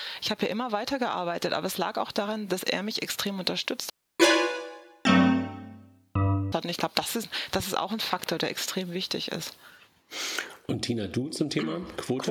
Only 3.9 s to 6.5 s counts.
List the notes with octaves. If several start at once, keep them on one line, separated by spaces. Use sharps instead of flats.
E4 F4 B4 C#5 D5 G#5
G2 F#3 A3 C4
G2